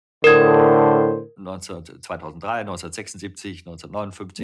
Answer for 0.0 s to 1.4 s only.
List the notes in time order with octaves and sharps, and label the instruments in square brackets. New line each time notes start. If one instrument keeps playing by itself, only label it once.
[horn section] A2 D3 C5 [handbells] A#4 G#6